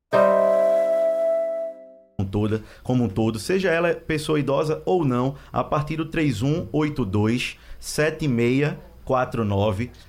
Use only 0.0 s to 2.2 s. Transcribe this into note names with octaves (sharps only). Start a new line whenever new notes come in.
G3 C4 D#4 E5